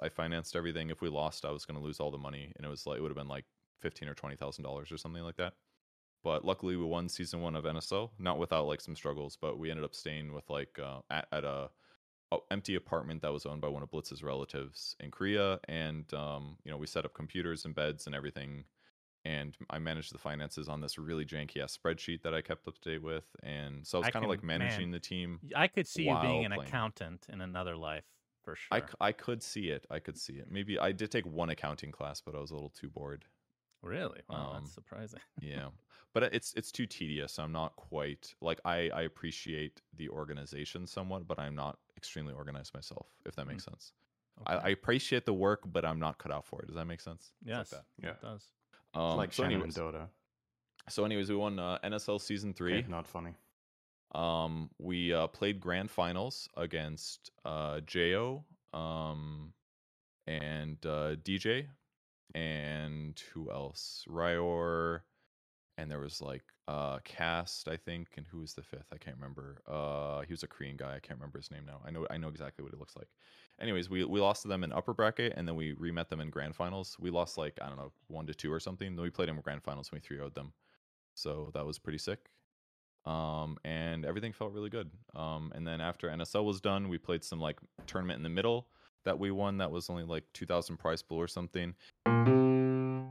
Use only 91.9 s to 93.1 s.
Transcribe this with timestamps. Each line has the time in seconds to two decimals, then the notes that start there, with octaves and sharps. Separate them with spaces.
92.06 A#2
92.26 C3